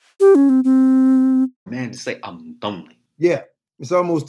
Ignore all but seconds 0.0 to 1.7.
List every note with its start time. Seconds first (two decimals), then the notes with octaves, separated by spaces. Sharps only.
0.20 G4
0.35 C#4
0.49 C4
0.64 C4